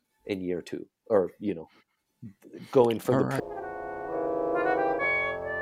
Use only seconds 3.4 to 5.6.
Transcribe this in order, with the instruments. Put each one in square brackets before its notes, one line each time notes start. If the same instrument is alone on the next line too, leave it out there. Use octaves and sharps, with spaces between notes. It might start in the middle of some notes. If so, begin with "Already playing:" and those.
Already playing: [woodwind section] E2 C#3 F3
G#4
G4
F#4
D#2 C#3 E3
F4
F#4
G4
F2 C3 F3 C#5
C#5
D5